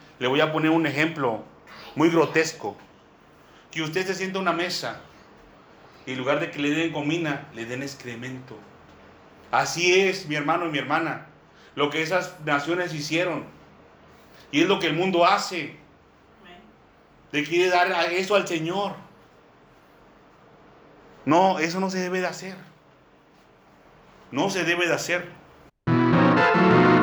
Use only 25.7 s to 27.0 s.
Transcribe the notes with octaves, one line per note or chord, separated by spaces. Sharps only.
B2 E3
B2 F3 C4 C#4 D#4
G#4 A4 B4 C5 F5 A5
E3 F#3 A3 F4 A4
B2 F3 A3 D#4 F4 F#4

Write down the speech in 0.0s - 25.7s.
Le voy a poner un ejemplo muy grotesco. que usted se sienta a una mesa y en lugar de que le den comida, le den excremento. Así es, mi hermano y mi hermana, lo que esas naciones hicieron. Y es lo que el mundo hace. Le quiere dar eso al Señor. No, eso no se debe de hacer. No se debe de hacer.